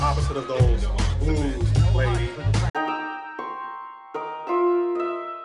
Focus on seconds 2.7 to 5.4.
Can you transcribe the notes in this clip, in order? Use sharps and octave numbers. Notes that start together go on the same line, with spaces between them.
D#4 D#5 G5 A#5
D6 E6
C6 C#6
A#4 D#5 D6
F4 E5 E6
D#5 E5